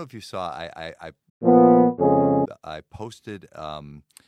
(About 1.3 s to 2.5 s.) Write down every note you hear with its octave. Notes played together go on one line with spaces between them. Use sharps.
A#2 F3 B3
F2 C#3 G#3 C#4 G#4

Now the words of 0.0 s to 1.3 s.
if you saw. I I I,